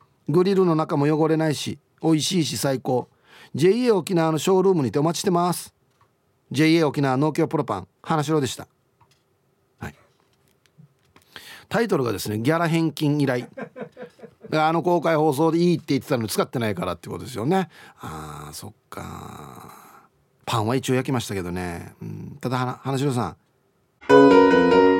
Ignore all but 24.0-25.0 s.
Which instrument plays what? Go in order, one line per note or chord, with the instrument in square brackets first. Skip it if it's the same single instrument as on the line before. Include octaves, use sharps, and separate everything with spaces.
[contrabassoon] C#3 [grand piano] B4
[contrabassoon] F#2 [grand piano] A#4
[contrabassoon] F2 [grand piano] B4
[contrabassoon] F#2 [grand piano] A#4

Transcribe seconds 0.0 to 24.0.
グリルの中も汚れないし美味しいし最高。JA 沖縄のショールームにてお待ちしてます。JA 沖縄農協プロパン。花城でした。はい。タイトルがですねギャラ返金依頼。あの公開放送でいいって言ってたのに使ってないからってことですよね。あーそっか。パンは一応焼きましたけどね、うん、ただ花城さん。